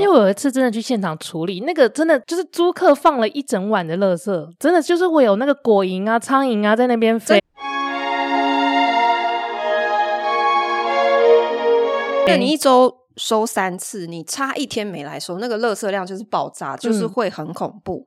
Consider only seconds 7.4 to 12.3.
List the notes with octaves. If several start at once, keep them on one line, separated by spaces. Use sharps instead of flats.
C#4 F4 G#4 G#5 C#6
F5 A#5
A#3 F4 G#4
D#5 G#5
A#3 F4 G#4 G#5 C#6
C#5 F5
A#4 D#5
A#3 C#4 G#4 A#4
C#5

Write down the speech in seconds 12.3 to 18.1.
真的，你一周。收三次，你差一天没来收，那个垃圾量就是爆炸，就是会很恐怖。